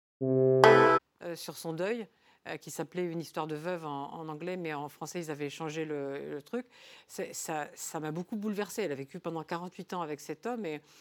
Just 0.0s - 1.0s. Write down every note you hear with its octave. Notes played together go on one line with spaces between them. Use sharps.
C3
A3 E4 A4 B4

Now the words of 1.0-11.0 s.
euh, sur son deuil, euh, qui s'appelait Une histoire de veuve en, en anglais, mais en français, ils avaient changé le, le truc. Ça m'a beaucoup bouleversée. Elle a vécu pendant 48 ans avec cet homme, et